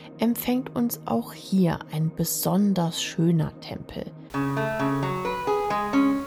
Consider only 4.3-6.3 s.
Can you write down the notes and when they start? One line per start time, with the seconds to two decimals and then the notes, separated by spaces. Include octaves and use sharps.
4.34 C#3
4.57 A3
4.79 C#3
5.03 F#3
5.25 B4
5.47 G#4
5.70 G#3
5.93 C#4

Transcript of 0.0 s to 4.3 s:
empfängt uns auch hier ein besonders schöner Tempel,